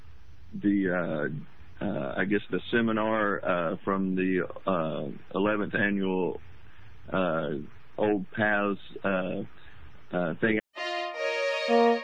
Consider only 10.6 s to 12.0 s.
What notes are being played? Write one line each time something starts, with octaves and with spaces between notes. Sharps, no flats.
F4 D#5
A#4 C#5 D#5
A#3